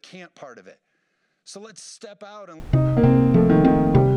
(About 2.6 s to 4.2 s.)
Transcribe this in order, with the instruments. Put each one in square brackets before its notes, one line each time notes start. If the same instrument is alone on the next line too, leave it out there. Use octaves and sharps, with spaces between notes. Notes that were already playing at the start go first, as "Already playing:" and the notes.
[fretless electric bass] C3 [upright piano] D#4
[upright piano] A#3
[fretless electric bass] C3 [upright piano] C4
[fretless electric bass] F3 [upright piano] A3
[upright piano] D#3
[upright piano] D#3 [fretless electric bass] C4
[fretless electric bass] C3 [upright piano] G3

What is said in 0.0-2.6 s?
can't part of it. So let's step out and